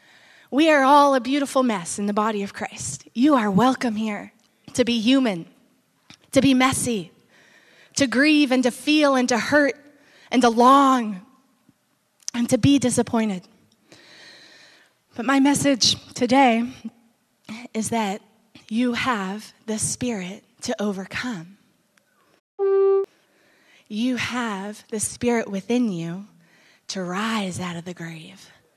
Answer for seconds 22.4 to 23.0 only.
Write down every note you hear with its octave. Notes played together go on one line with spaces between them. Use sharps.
G4